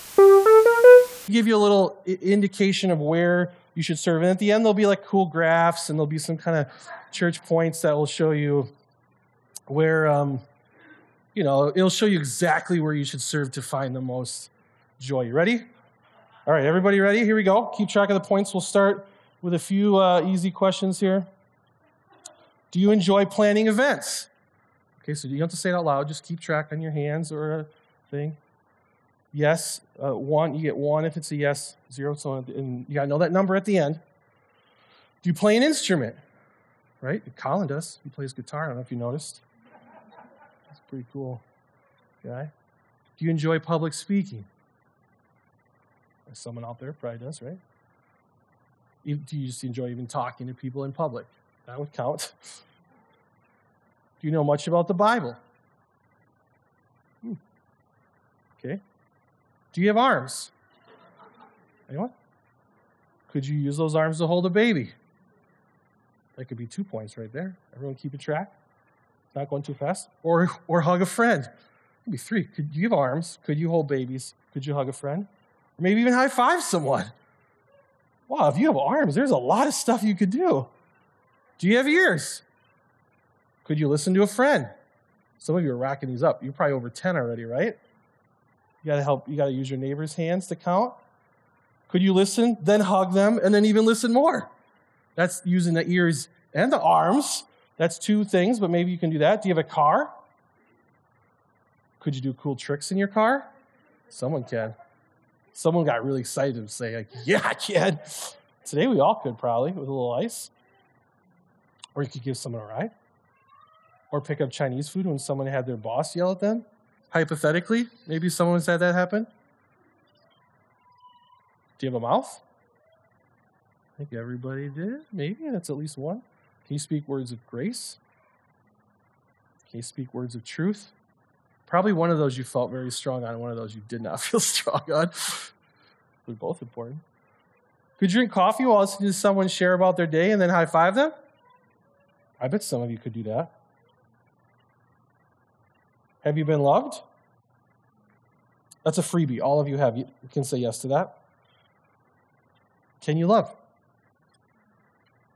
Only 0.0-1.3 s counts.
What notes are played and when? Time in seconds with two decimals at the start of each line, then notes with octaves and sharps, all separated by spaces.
0.18 G4
0.46 A4
0.66 A#4
0.84 B4